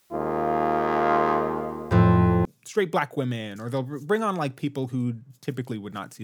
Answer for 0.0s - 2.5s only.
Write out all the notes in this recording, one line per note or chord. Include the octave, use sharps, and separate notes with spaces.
D#2 G#3 F4
F2 A2